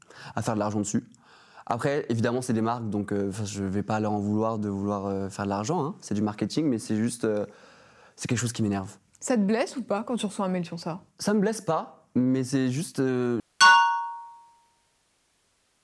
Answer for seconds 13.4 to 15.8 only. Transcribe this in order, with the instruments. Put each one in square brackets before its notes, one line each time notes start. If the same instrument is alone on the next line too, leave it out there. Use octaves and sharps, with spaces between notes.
[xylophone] A#5 C#6 F#6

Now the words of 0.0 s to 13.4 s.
à faire de l'argent dessus. Après, évidemment, c'est des marques, donc euh, je vais pas leur en vouloir de vouloir euh, faire de l'argent. hein. C'est du marketing, mais c'est juste, euh, c'est quelque chose qui m'énerve. Ça te blesse ou pas quand tu reçois un mail sur ça? Ça me blesse pas, mais c'est juste,